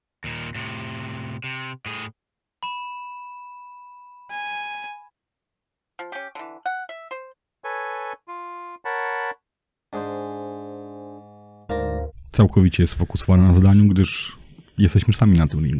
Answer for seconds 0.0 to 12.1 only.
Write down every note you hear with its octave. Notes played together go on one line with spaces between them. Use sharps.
D#2 A#2
A2 C3
C3
A2 G#4
B5 E7
G#5
F3
C#4 G4
D3 E3
F#5
E5
C5
A4 B4 C#5 G#5
F4
A#4 C#5 F#5 A5 B5
G#2 D4 G#4 C5
D2 G#2 A#4 C5 D5 F5 A#6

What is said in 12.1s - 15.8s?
Całkowicie jest sfokusowana na zadaniu, gdyż jesteśmy sami na tym ringu.